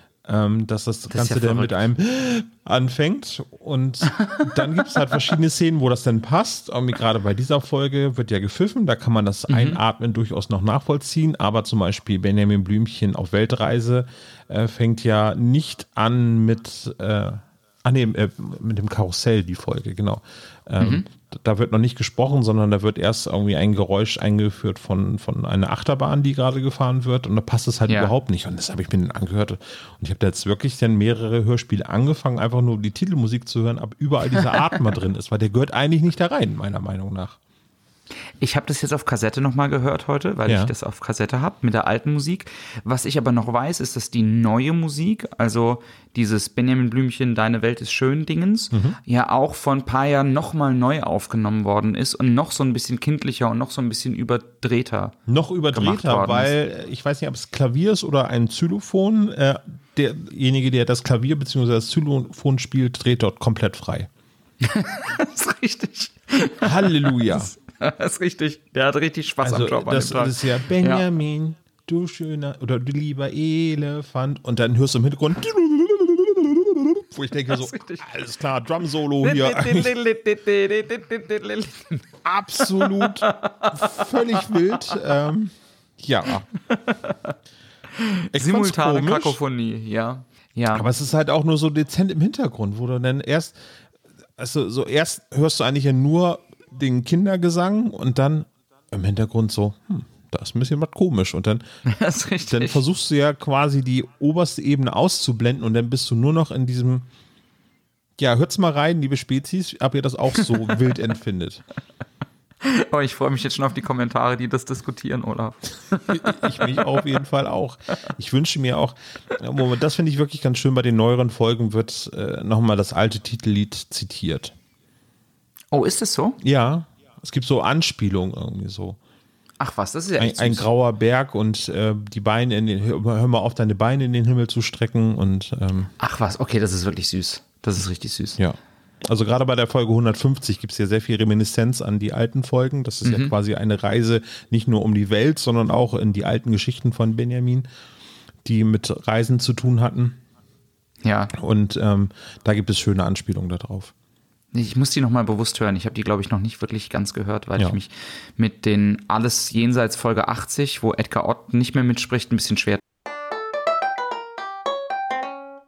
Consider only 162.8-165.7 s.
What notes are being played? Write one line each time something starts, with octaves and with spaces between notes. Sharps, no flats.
D4
A4
D5
E5
G5
B4
A#4
G4
C#5
G5
C4
C#4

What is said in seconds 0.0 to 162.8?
ähm, dass das, das Ganze ja dann mit einem anfängt. Und dann gibt es halt verschiedene Szenen, wo das dann passt. Gerade bei dieser Folge wird ja gepfiffen, da kann man das mhm. Einatmen durchaus noch nachvollziehen. Aber zum Beispiel Benjamin Blümchen auf Weltreise äh, fängt ja nicht an mit äh, Ah nee, äh, mit dem Karussell die Folge, genau. Ähm, mhm. Da wird noch nicht gesprochen, sondern da wird erst irgendwie ein Geräusch eingeführt von, von einer Achterbahn, die gerade gefahren wird und da passt es halt ja. überhaupt nicht. Und das habe ich mir dann angehört und ich habe da jetzt wirklich dann mehrere Hörspiele angefangen, einfach nur die Titelmusik zu hören, ab überall dieser Atmer drin ist, weil der gehört eigentlich nicht da rein, meiner Meinung nach. Ich habe das jetzt auf Kassette nochmal gehört heute, weil ja. ich das auf Kassette habe mit der alten Musik. Was ich aber noch weiß, ist, dass die neue Musik, also dieses Benjamin Blümchen, Deine Welt ist schön Dingens, mhm. ja auch vor ein paar Jahren nochmal neu aufgenommen worden ist und noch so ein bisschen kindlicher und noch so ein bisschen überdrehter. Noch überdrehter, weil ich weiß nicht, ob es Klavier ist oder ein Xylophon. Äh, derjenige, der das Klavier bzw. das Xylophon spielt, dreht dort komplett frei. das ist richtig. Halleluja. das ist richtig. Der hat richtig Spaß also, am Job. Das, das ist ja Benjamin, ja. du schöner oder du lieber Elefant. Und dann hörst du im Hintergrund. Wo ich denke so, alles klar, Drum Solo hier. Absolut völlig wild. Ähm, ja. Ich Simultane Kakophonie, ja. ja. Aber es ist halt auch nur so dezent im Hintergrund, wo du dann erst, also so erst hörst du eigentlich ja nur den Kindergesang und dann im Hintergrund so, hm, da ist ein bisschen was komisch. Und dann, dann versuchst du ja quasi die oberste Ebene auszublenden und dann bist du nur noch in diesem, ja, hört's mal rein, liebe Spezies, ob ihr das auch so wild empfindet. Oh, ich freue mich jetzt schon auf die Kommentare, die das diskutieren, Olaf. ich mich auf jeden Fall auch. Ich wünsche mir auch, das finde ich wirklich ganz schön, bei den neueren Folgen wird äh, nochmal das alte Titellied zitiert. Oh, ist das so? Ja, es gibt so Anspielungen irgendwie so. Ach was, das ist ja ein, ein grauer Berg und äh, die Beine in den hör mal auf, deine Beine in den Himmel zu strecken und ähm, Ach was, okay, das ist wirklich süß. Das ist richtig süß. Ja. Also gerade bei der Folge 150 gibt es ja sehr viel Reminiszenz an die alten Folgen. Das ist mhm. ja quasi eine Reise nicht nur um die Welt, sondern auch in die alten Geschichten von Benjamin, die mit Reisen zu tun hatten. Ja. Und ähm, da gibt es schöne Anspielungen darauf. Ich muss die nochmal bewusst hören. Ich habe die, glaube ich, noch nicht wirklich ganz gehört, weil ja. ich mich mit den Alles jenseits Folge 80, wo Edgar Ott nicht mehr mitspricht, ein bisschen schwer